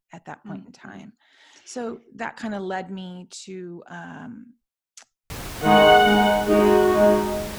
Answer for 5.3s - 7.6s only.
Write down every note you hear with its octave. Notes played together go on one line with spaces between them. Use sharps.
D#3 G#3 D#4 F#5
G#3 D#4
G#3 D#4 F#4
G#3 D#4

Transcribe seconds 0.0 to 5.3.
at that point in Mhm. time. So that kind of led me to um